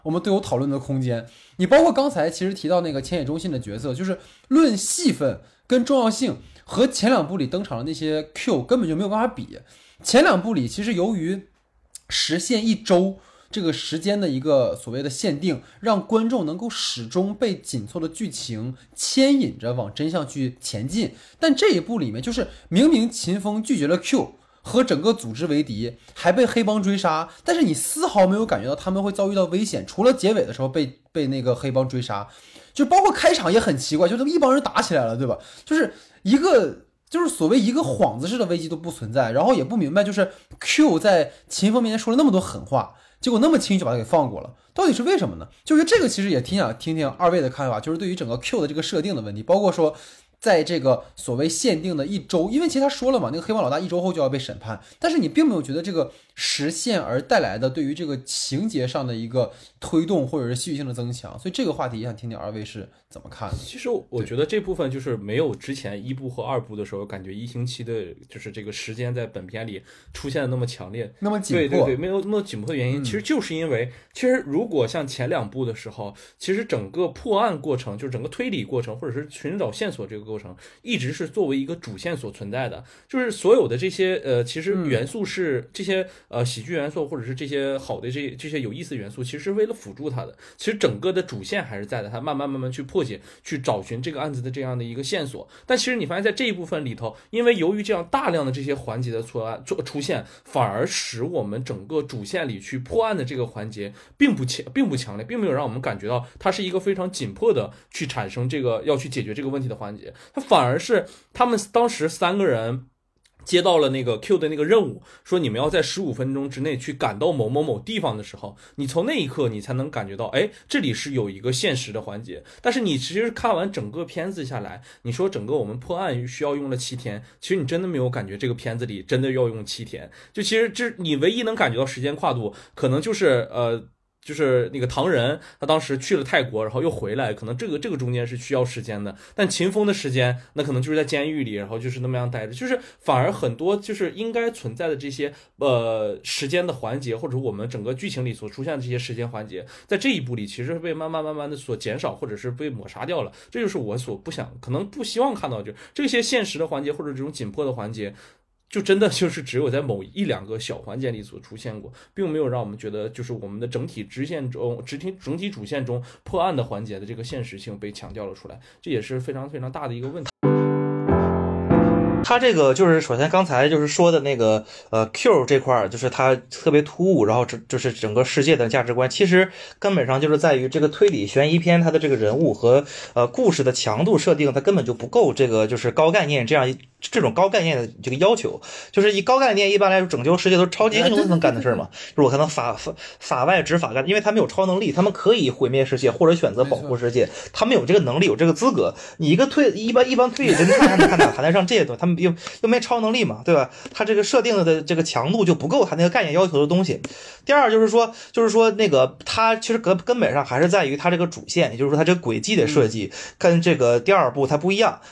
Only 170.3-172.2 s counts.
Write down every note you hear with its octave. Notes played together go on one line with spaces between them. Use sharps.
D3 G3 B3
F1 F2 C3
B1 A2 F3 B3 D4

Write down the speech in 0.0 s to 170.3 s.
我们都有讨论的空间。你包括刚才其实提到那个千野中信的角色，就是论戏份跟重要性，和前两部里登场的那些 Q 根本就没有办法比。前两部里其实由于实现一周这个时间的一个所谓的限定，让观众能够始终被紧凑的剧情牵引着往真相去前进。但这一部里面，就是明明秦风拒绝了 Q 和整个组织为敌，还被黑帮追杀，但是你丝毫没有感觉到他们会遭遇到危险，除了结尾的时候被被那个黑帮追杀，就包括开场也很奇怪，就他们一帮人打起来了，对吧？就是一个。就是所谓一个幌子式的危机都不存在，然后也不明白，就是 Q 在秦风面前说了那么多狠话，结果那么轻易就把他给放过了，到底是为什么呢？就是这个其实也挺想听听二位的看法，就是对于整个 Q 的这个设定的问题，包括说。在这个所谓限定的一周，因为其实他说了嘛，那个黑帮老大一周后就要被审判，但是你并没有觉得这个实现而带来的对于这个情节上的一个推动或者是戏剧性的增强，所以这个话题也想听听二位是怎么看的。其实我觉得这部分就是没有之前一部和二部的时候，感觉一星期的就是这个时间在本片里出现的那么强烈，那么紧迫。对对对，没有那么紧迫的原因，其实就是因为，其实如果像前两部的时候，其实整个破案过程，就是整个推理过程，或者是寻找线索这个。过程一直是作为一个主线所存在的，就是所有的这些呃，其实元素是这些呃喜剧元素，或者是这些好的这这些有意思的元素，其实是为了辅助它的。其实整个的主线还是在的，它慢慢慢慢去破解，去找寻这个案子的这样的一个线索。但其实你发现在这一部分里头，因为由于这样大量的这些环节的错案出出现，反而使我们整个主线里去破案的这个环节并不强，并不强烈，并没有让我们感觉到它是一个非常紧迫的去产生这个要去解决这个问题的环节。它反而是他们当时三个人 接到了那个 Q 的那个任务，说你们要在十五分钟之内去赶到某某某地方的时候，你从那一刻你才能感觉到，哎，这里是有一个现实的环节。但是你其实看完整个片子下来，你说整个我们破案需要用了七天，其实你真的没有感觉这个片子里真的要用七天。就其实这你唯一能感觉到时间跨度，可能就是呃。就是那个唐人，他当时去了泰国，然后又回来，可能这个这个中间是需要时间的。但秦风的时间，那可能就是在监狱里，然后就是那么样待着，就是反而很多就是应该存在的这些呃时间的环节，或者我们整个剧情里所出现的这些时间环节，在这一部里其实是被慢慢慢慢的所减少，或者是被抹杀掉了。这就是我所不想，可能不希望看到，就这些现实的环节或者这种紧迫的环节。就真的就是只有在某一两个小环节里所出现过，并没有让我们觉得就是我们的整体支线中、整体整体主线中破案的环节的这个现实性被强调了出来，这也是非常非常大的一个问题。